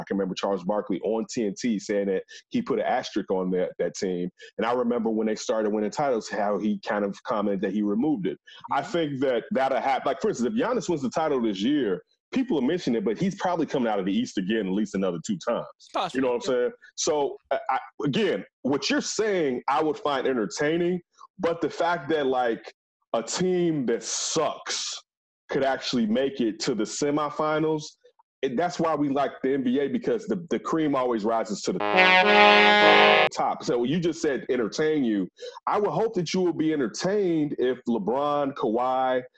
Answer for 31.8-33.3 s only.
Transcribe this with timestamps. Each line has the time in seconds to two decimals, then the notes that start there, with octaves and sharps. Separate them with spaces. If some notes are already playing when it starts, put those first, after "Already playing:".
Already playing: G#2
31.94 F#3
32.23 G#2 F#3 G#3
32.81 G#2 D#3 F#3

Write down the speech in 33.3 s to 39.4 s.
top. So you just said entertain you. I would hope that you will be entertained if LeBron, Kawhi,